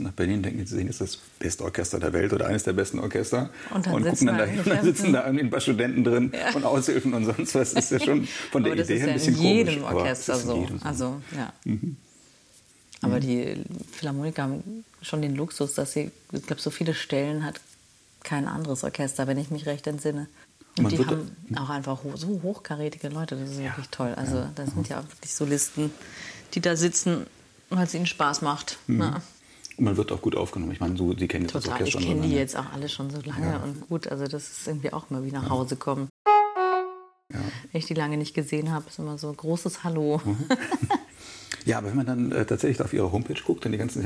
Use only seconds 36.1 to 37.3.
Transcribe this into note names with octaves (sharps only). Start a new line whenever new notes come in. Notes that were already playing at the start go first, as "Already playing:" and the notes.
G#4
F#4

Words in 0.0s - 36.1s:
nach Berlin und denken, sie sehen, ist das beste Orchester der Welt oder eines der besten Orchester. Und dann, und gucken dann dahin und dann sitzen da irgendwie ein paar Studenten drin ja. und Aushilfen und sonst was. Das ist ja schon von der Idee her ein bisschen komisch. Das ist in jedem Orchester so. Jedem also, ja. Mhm. Aber die Philharmoniker haben schon den Luxus, dass sie, ich glaube, so viele Stellen hat kein anderes Orchester, wenn ich mich recht entsinne. Und Man die haben auch einfach so hochkarätige Leute, das ist ja, wirklich toll. Also ja. da sind ja wirklich Solisten, die da sitzen weil es ihnen Spaß macht. Mhm. Ja. Und man wird auch gut aufgenommen. Ich meine, so, Sie kennen Total. das Orchester Ich kenne die jetzt auch alle schon so lange ja. und gut. Also das ist irgendwie auch mal wie nach Hause kommen.